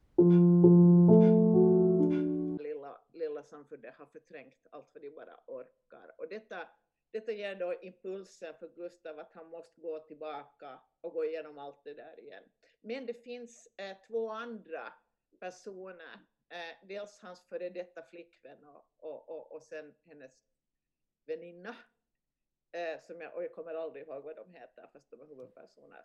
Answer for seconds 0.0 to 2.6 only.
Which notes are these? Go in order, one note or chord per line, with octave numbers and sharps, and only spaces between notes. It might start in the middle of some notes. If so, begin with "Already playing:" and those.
F3
F3
A3
F#4
D4